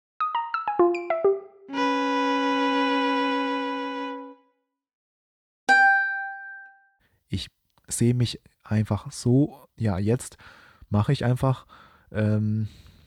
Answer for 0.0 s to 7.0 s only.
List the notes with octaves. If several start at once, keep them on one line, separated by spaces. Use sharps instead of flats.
D#6
A#5
E6
G#5
F4
D7
E5
G4
C#4 B4
G5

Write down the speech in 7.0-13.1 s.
Ich sehe mich einfach so, ja, jetzt mache ich einfach ähm,